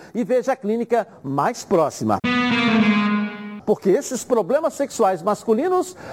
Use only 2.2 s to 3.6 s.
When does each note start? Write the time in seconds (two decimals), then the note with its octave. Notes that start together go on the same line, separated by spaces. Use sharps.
2.25 B3
2.51 A#3
2.68 A3
2.80 G#3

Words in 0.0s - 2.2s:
E veja a clínica mais próxima.